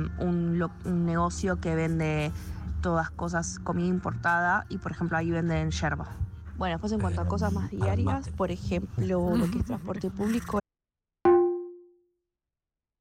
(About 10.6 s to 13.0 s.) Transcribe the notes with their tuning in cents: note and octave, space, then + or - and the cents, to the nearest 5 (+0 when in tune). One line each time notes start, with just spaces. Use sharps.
F4 +15 G5 +10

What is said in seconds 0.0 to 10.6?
un, lo- un negocio que vende todas cosas, comida importada, y por ejemplo ahí venden yerba. Bueno, después en cuanto a cosas más diarias, por ejemplo, lo que es transporte público,